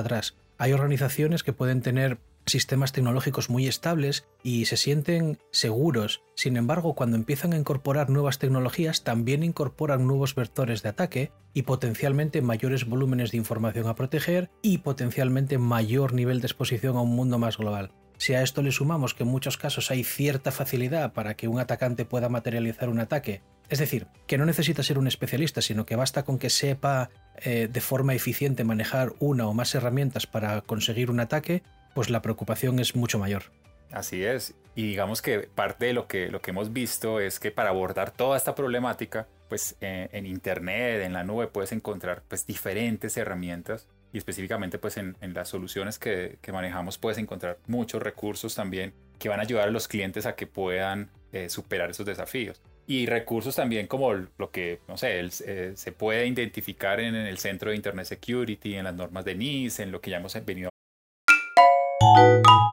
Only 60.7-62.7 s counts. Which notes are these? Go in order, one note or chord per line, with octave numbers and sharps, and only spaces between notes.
F6 D7 E7
C#5 F5 B5
A2 F#5 G#5 A5
D#4 F#4 B4
G#5 B5 D#6